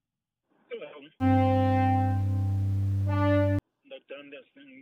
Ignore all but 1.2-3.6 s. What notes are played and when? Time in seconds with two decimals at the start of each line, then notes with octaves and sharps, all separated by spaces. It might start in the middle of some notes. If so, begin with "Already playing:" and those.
Already playing: G2 C4
3.07 D4